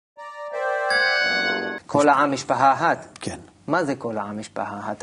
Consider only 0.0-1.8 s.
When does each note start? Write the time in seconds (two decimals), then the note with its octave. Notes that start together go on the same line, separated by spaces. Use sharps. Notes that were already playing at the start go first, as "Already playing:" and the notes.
0.18 D5 A#5
0.52 A#4 C5 D5 E5 G5
0.90 F#5 G#6
1.21 F#1 B1 G2 C6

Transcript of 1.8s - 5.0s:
כל העם משפחה אחת? כן. מה זה כל העם משפחה אחת?